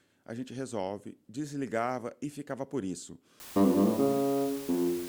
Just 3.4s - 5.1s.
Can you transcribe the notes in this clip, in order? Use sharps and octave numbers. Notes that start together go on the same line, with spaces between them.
G2
F2
G2
A2
C#3
F2